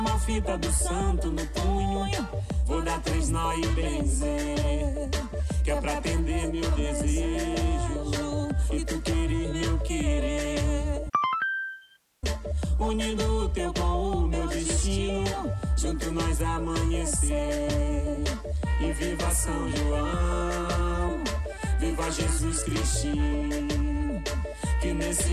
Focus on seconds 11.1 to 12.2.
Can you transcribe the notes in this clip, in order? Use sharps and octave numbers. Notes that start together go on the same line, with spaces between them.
D6
C6
E6
G6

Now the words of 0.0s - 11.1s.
uma fita do santo no punho, vou dar três nó e benzer. Que é pra atender meu desejo e tu querer meu querer.